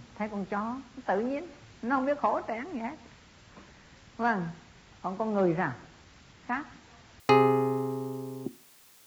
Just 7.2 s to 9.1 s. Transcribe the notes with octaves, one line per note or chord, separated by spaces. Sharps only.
C3 G#4